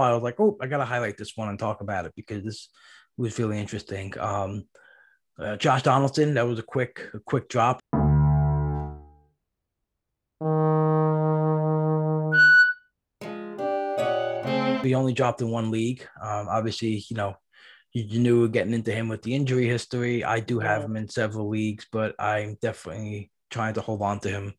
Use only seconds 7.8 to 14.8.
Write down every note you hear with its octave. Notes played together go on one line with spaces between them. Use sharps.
D2
D#3
F#6
F3 G#3
D4 G4
A#2 G4 C#5 D#5 F#5
C#3 A3 C4 G#4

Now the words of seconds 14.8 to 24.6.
He only dropped in one league. Um, obviously, you know, you, you knew getting into him with the injury history. I do have Yeah. him in several leagues, but I'm definitely trying to hold on to him.